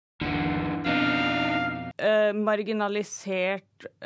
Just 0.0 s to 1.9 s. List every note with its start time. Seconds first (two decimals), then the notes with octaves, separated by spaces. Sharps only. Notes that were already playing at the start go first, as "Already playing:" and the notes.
0.21 G1 D#2 D3 E3
0.86 F2 B2 D4 D#4 F5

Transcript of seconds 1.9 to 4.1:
marginalisert